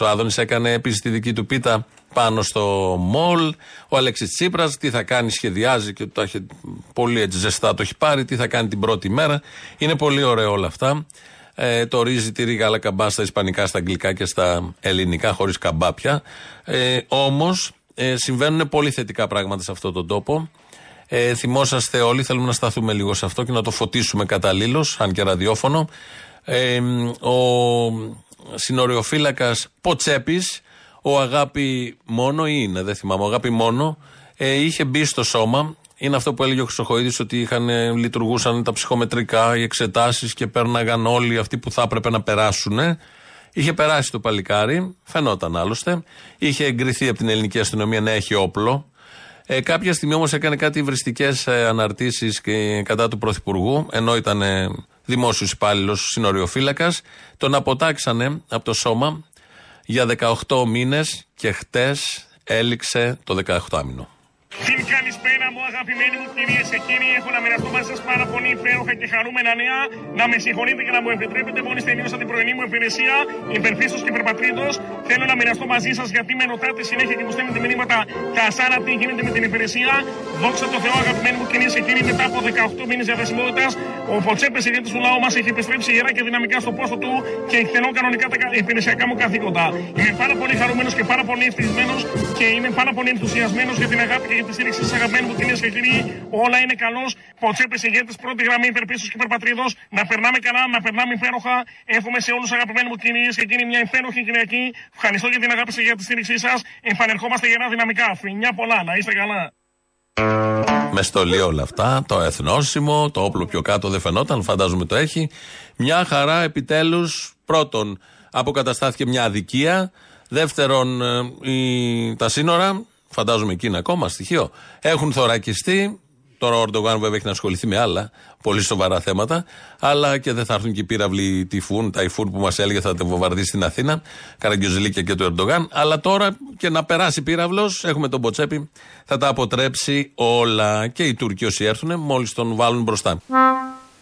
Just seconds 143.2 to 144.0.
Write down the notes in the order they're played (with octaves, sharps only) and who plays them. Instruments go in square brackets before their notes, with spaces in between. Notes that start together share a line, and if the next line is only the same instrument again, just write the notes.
[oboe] C4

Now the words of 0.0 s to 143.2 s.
Ο Άδωνης έκανε επίσης τη δική του πίτα πάνω στο μολ. Ο Αλέξης Τσίπρας, τι θα κάνει, σχεδιάζει και το έχει πολύ έτσι ζεστά το έχει πάρει. Τι θα κάνει την πρώτη μέρα. Είναι πολύ ωραία όλα αυτά. Ε, το ρύζι, τυρί, γάλα, καμπά στα ισπανικά, στα αγγλικά και στα ελληνικά, χωρίς καμπάπια. Ε, Όμως ε, συμβαίνουν πολύ θετικά πράγματα σε αυτόν τον τόπο. Ε, θυμόσαστε όλοι, θέλουμε να σταθούμε λίγο σε αυτό και να το φωτίσουμε καταλήλως, αν και ραδιόφωνο. Ε, ο συνοριοφύλακας Ποτσέπης, ο Αγάπη Μόνο, ή είναι, δεν θυμάμαι, ο Αγάπη Μόνο, ε, είχε μπει στο σώμα. Είναι αυτό που έλεγε ο Χρυσοχοίδης ότι είχαν, ε, λειτουργούσαν τα ψυχομετρικά, οι εξετάσεις και πέρναγαν όλοι αυτοί που θα έπρεπε να περάσουν. Είχε περάσει το παλικάρι, φαινόταν άλλωστε. Είχε εγκριθεί από την ελληνική αστυνομία να έχει όπλο. Ε, κάποια στιγμή όμως έκανε κάτι υβριστικές ε, αναρτήσεις κατά του Πρωθυπουργού, ενώ ήταν ε, δημόσιος υπάλληλος συνοριοφύλακας. Τον αποτάξανε από το σώμα για 18 μήνες και χτες έληξε το 18 μήνο. Την καλησπέρα μου, αγαπημένοι μου κυρίε και κύριοι. Έχω να μοιραστώ μαζί σας πάρα πολύ υπέροχα και χαρούμενα νέα. Να με συγχωρείτε και να μου επιτρέπετε μόλις τελείωσα την πρωινή μου υπηρεσία. Υπερπίστο και υπερπατρίδο. Θέλω να μοιραστώ μαζί σας γιατί με ρωτάτε συνέχεια και μου στέλνετε μηνύματα. Κασάρα, τι γίνεται με την υπηρεσία. Δόξα τω Θεώ, αγαπημένοι μου κυρίε και κύριοι, μετά από 18 μήνες διαθεσιμότητας, ο Ποτσέπε ηγέτης του λαού μας έχει επιστρέψει γερά και δυναμικά στο πόστο του και εκτελώ κανονικά τα υπηρεσιακά μου καθήκοντα. Είμαι πάρα πολύ χαρούμενος και πάρα πολύ ευτυχισμένος και είμαι πάρα πολύ ενθουσιασμένος για την αγάπη και για τη στήριξη σα, αγαπημένοι μου κυρίες και κύριοι. Όλα είναι καλώς. Ποτσέπε ηγέτη, πρώτη γραμμή υπερπίστο και υπερπατρίδο. Να περνάμε καλά, να περνάμε υπέροχα. Εύχομαι σε όλους αγαπημένοι μου κυρίες και κύριοι μια υπέροχη Κυριακή. Ευχαριστώ για την αγάπη σα για τη στήριξή σας. Επανερχόμαστε γερά δυναμικά. Φινιά πολλά, να είστε καλά. Μες στολή όλα αυτά, το εθνόσημο, το όπλο πιο κάτω δεν φαινόταν, φαντάζομαι το έχει. Μια χαρά επιτέλους. Πρώτον, αποκαταστάθηκε μια αδικία. Δεύτερον, ε, η- τα σύνορα, φαντάζομαι εκεί είναι ακόμα στοιχείο, έχουν θωρακιστεί. Τώρα ο Ορντογάν βέβαια έχει να ασχοληθεί με άλλα πολύ σοβαρά θέματα. Αλλά και δεν θα έρθουν και οι πύραυλοι τυφούν, ταϊφούν που μας έλεγε θα τα βομβαρδίσει στην Αθήνα. Καραγκιόζηλίκια και του Ερντογάν. Αλλά τώρα και να περάσει πύραυλος, έχουμε τον Μποτσέπη, θα τα αποτρέψει όλα. Και οι Τούρκοι όσοι έρθουν, μόλις τον βάλουν μπροστά.